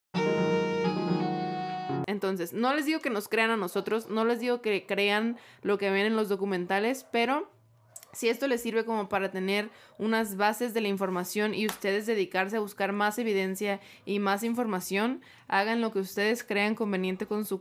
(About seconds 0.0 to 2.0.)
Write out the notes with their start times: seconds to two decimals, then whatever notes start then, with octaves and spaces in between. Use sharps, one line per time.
0.14 D#3 F#3 A#4
0.26 F3 G#3
0.37 D#3 F#3
0.49 D#3 F#3
0.84 D#3 F#3 G#4
0.96 F3 G#3
1.08 D#3 F#3
1.20 F#4
1.89 C#3 F3